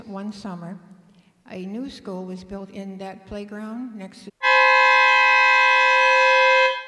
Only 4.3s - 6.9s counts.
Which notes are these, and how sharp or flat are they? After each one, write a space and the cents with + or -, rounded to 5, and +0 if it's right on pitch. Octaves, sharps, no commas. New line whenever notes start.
C5 +0 G#5 +35 B5 +0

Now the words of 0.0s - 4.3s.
one summer, a new school was built in that playground next to